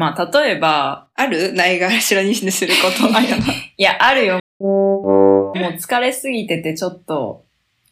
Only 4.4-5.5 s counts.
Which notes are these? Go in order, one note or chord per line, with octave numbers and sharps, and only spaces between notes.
G3
G2